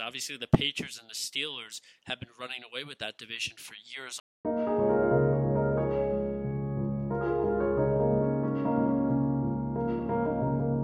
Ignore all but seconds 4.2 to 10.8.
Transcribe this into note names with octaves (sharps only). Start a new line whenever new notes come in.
A#3 D#4
D#4 G#4
C#2 C#5
F4 A#4
F5
C#3 A#4 D#5
G#4 C#5
C#2
A#4 D#5
A#4
F3 G#4 C#5
G#3
C#3
C#2
G#3 F4 A#4
G#4
F4 A#4
C#2 F4 A#4
G#4 C#5
C#3 D#4 G#4
A#3 D#4
C#2
C#4
G#3 C#4
A#3 D#4
C#2
C#4
C#3 C#4
C#2
F3 A#3
C#4
C#2 A#3
A#3 D#4
C#3 A#3
A#3